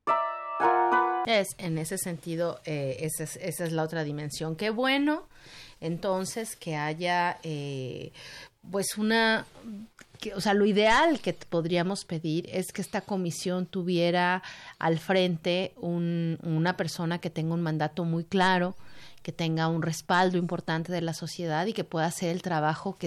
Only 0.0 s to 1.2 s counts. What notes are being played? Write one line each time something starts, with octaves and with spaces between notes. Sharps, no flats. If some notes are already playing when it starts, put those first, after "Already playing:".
D5 E5 A#5
F4 A#4 F#5 G#5
B4 D6 D#6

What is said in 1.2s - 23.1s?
Es, en ese sentido, eh, esa, es, esa, es, la otra dimensión. Qué bueno, entonces, que haya, eh, pues, una que, o sea, lo ideal que podríamos pedir es que esta comisión tuviera al frente un, una persona que tenga un mandato muy claro, que tenga un respaldo importante de la sociedad y que pueda hacer el trabajo que